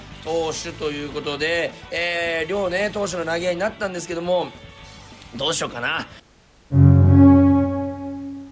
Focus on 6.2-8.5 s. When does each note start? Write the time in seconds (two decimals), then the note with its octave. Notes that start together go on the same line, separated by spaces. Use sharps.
6.72 F#2 C#3
7.06 C#4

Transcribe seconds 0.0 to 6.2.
投手ということで、えー、両ね投手の投げ合いになったんですけどもどうしようかな。